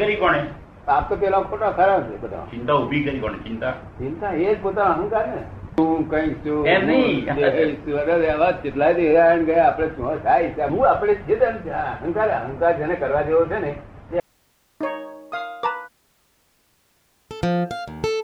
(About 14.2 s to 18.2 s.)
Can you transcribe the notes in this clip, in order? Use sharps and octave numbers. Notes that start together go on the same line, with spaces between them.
D#4 C#5
F5 D#6
B4 A5 A#5 D6
A4
F3
F5
D#2
A4